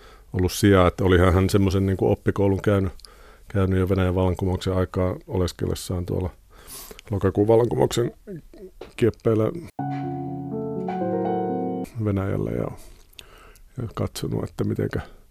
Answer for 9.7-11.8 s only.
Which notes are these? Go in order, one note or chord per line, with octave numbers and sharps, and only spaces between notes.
C#3 F#5
F2
F3
A3
F#3
F#5
A2 C5
A#4
A3 F#5
C4